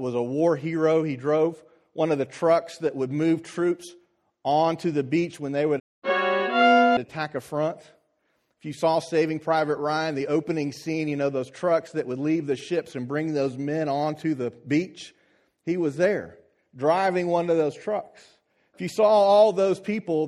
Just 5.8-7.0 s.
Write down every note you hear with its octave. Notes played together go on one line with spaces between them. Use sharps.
G3 F#4 C#5
B3 F5